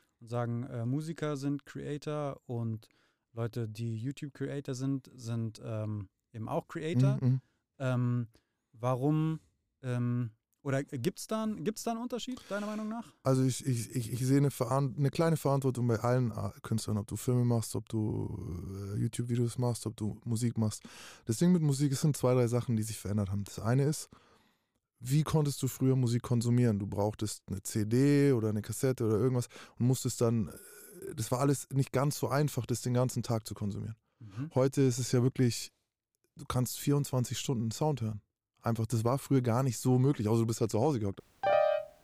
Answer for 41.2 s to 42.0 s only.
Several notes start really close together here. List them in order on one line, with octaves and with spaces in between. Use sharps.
G5 D5 F5 D#5